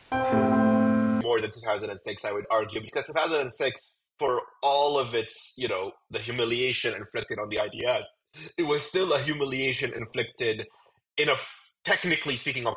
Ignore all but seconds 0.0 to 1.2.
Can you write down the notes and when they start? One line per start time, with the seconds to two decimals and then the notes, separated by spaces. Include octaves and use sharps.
0.12 C4 G5
0.32 A2
0.52 C4